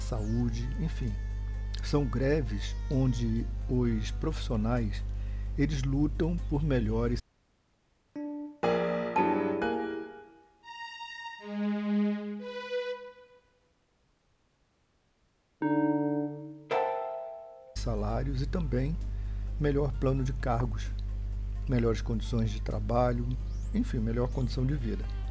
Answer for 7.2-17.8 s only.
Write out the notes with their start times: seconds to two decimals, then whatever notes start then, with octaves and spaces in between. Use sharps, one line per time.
8.16 D4
8.63 A#1 F3 G#4 A#4 D5 G#5
9.16 G2 F#3 B3 E4 G4 G#4 A5
9.62 A#3 G#5 F#6
10.62 A#5
11.38 G#3
12.38 B4
15.62 D3 D#4
16.71 A#4 C5 E5 F#5 G5 A5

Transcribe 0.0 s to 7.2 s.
saúde, enfim, são greves onde os profissionais eles lutam por melhores